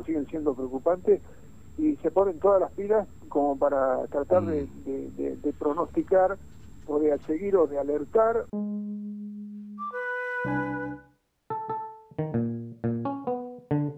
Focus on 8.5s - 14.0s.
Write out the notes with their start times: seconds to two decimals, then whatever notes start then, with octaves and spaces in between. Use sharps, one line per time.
8.53 G#3
9.79 D6
9.92 B4
10.45 C2 D4 G#5
11.50 A4
11.70 A4
12.19 D#3
12.34 A#2
12.84 A#2
13.05 C#4
13.27 B3
13.71 D3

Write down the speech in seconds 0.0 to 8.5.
siguen siendo preocupantes y se ponen todas las pilas como para tratar de, mm. pronosticar o de seguir o de alertar